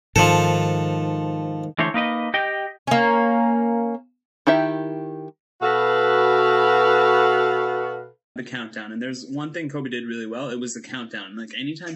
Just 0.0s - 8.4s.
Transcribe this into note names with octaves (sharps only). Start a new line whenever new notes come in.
G#2 D#3 F3 A4
D3 E3 A3 C5 C#5
A#3 D#4 B4 D#5
G4 D#5 G5
A#3 C#4
D#3 E4 G4 E5
B2 F#4 A4 B4 F5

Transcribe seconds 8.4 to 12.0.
the countdown. And there's one thing kobe did really well. It was the countdown. Like anytime